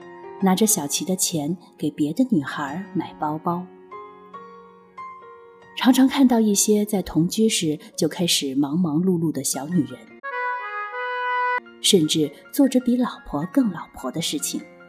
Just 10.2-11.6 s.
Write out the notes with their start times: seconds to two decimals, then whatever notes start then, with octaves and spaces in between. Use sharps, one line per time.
10.24 C#5
10.31 B4
10.62 G#4
10.93 B4